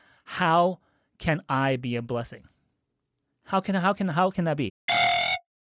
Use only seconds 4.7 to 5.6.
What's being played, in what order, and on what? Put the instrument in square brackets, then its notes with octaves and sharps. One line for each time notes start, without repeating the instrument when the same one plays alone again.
[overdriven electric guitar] F5 F#5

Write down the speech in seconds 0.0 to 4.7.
how can I be a blessing? How can how can how can that be?